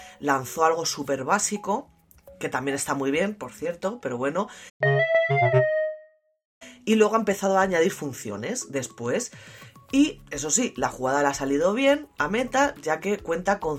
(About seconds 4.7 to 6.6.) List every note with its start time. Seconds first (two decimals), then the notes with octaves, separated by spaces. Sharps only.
4.83 C#3 D#5
4.99 E5
5.15 E5
5.30 C#3 F5
5.41 B2
5.45 E5
5.53 C3 D#5